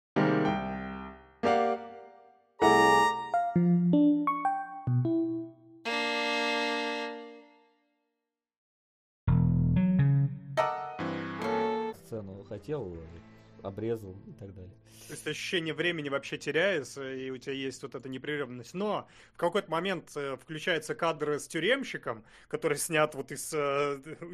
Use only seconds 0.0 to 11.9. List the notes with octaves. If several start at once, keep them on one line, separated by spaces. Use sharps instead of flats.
C3 D#3 G3 G#3 A#3 C4
C2 G5
A#3 G4 D5 F5 F#5
C2 A3 E4 G#4 D5 F#5 A#5
F5
F3
D4
C#6
G5
B2
E4
A#3 D4
E1
F#3
C#3
A4 A#4 D#5 F#5 D6 E6 A#6
G2 E3 C4
B2 A#3 C#4 A4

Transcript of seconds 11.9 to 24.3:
сцену, хотел, обрезал и так далее. То есть ощущение времени вообще теряется, и у тебя есть вот эта непрерывность. Но в какой-то момент э, включается кадр с тюремщиком, который снят вот из э,